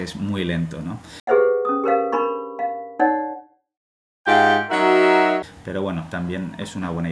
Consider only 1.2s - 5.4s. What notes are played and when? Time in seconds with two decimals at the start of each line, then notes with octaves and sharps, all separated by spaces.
1.27 G4 G#4 B4 C5 E5 F#5
1.65 C#4 D#6
1.84 G4 A#4 C5 F5
2.12 D4 A#4 B5 C#6
2.59 F5
2.99 D#4 C#5 D5 F#5
4.27 G#2 F4 G4 G5
4.70 F#3 D#4 F#4 A#4 E5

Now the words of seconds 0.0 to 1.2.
es muy lento, ¿no?